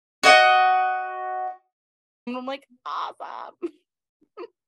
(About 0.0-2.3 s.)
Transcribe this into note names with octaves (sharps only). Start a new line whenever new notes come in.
F#4 D#5 F#5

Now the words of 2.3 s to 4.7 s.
And I'm like, awesome.